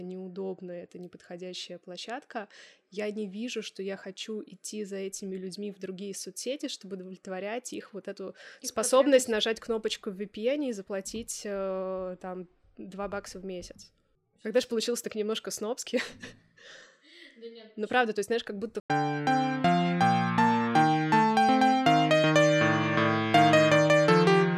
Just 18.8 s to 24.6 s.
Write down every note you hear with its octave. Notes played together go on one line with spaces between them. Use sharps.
D3 G5
C4 G5
F3 F5
A#2 G5
A#3 A5
D#3 G5
A3 A5
G5
C4
G5
D#3 F5
D#5
D#3
D5
A2
A2
D#3 F5
D#5
D#3 D5
D5
F3 A4
G4